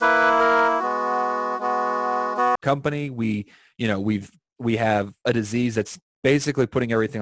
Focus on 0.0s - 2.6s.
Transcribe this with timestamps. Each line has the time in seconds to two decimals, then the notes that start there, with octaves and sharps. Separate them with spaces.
0.01 A#3 E4 B4
0.40 A#4
0.79 G#3 B3 F#4
1.58 G#3 B3 F#4
2.37 B3 F#4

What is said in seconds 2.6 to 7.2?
company. We you know we've we have a disease that's basically putting everything